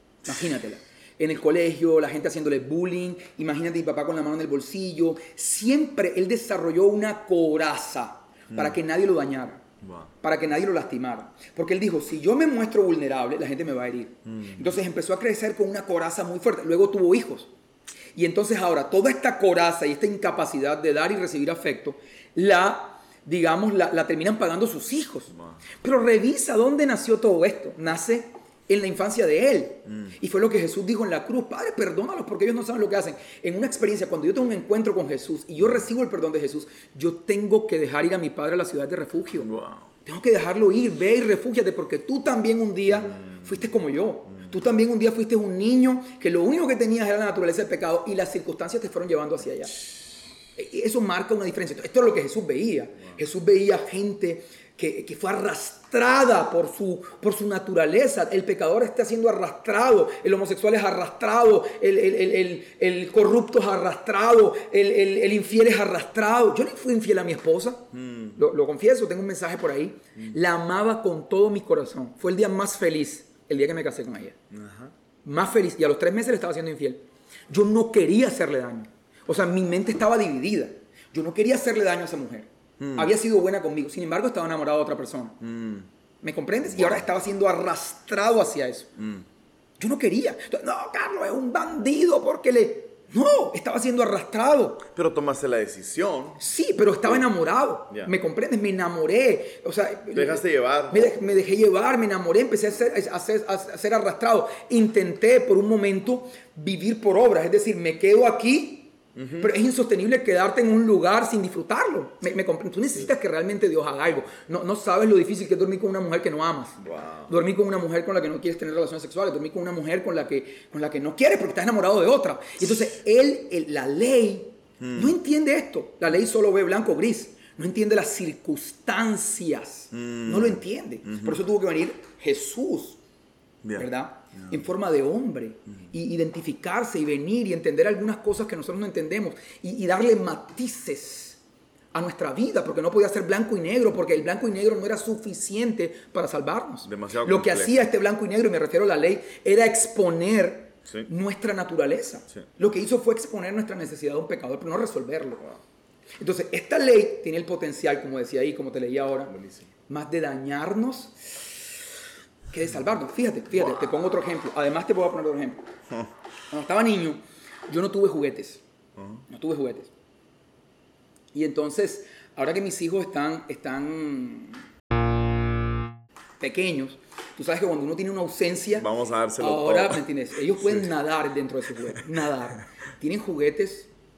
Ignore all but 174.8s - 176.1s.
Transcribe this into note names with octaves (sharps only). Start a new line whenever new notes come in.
A#1 A#2